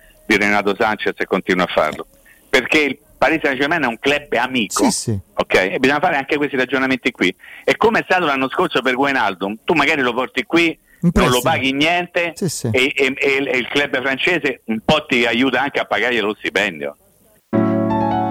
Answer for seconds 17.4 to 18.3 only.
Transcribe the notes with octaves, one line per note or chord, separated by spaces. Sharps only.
A2 F#3 C#4 E4
A5
G#5
F#5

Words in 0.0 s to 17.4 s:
di Renato Sanchez e continuo a farlo? Perché il Paris Saint Germain è un club amico, sì, sì. ok? E bisogna fare anche questi ragionamenti qui. E come è stato l'anno scorso per Guainaldum, tu magari lo porti qui non lo paghi niente sì, sì. E, e, e, il club francese un po' ti aiuta anche a pagargli lo stipendio.